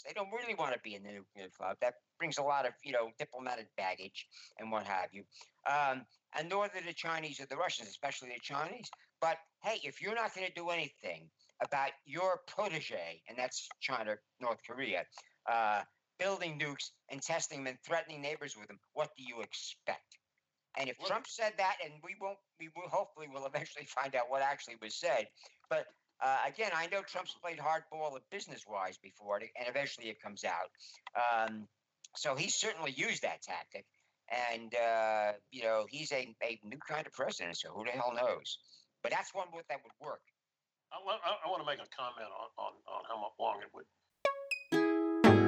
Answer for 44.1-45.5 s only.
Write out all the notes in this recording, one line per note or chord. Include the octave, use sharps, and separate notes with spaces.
C#5
D#7
E4 G#4
G#2 B2 G3 A3 E4 G#4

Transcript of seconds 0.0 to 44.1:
They don't really want to be in the nuclear club. That brings a lot of you know diplomatic baggage and what have you. Um, and nor do the Chinese or the Russians, especially the Chinese. But hey, if you're not going to do anything about your protege, and that's China, North Korea, uh, building nukes and testing them and threatening neighbors with them, what do you expect? And if Trump said that, and we won't, we will hopefully will eventually find out what actually was said. But uh, again, I know Trump's played hardball business wise before, and eventually it comes out. Um, so he certainly used that tactic. And, uh, you know, he's a, a new kind of president, so who the hell knows? But that's one book that would work. I, I, I want to make a comment on, on, on how long it would